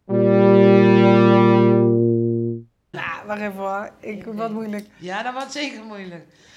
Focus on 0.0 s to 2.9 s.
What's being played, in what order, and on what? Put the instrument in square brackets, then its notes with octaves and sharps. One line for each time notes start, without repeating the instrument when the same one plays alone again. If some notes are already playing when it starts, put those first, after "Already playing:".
[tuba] A#2 [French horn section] G3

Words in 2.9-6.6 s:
Nou, wacht even hoor. Ik, wat moeilijk. Ja, dat wordt zeker moeilijk.